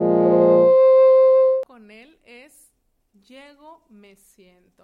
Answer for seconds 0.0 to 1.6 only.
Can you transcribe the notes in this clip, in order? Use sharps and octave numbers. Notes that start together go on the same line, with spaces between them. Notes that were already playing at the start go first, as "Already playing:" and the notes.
Already playing: A#2 F3 G#3
C5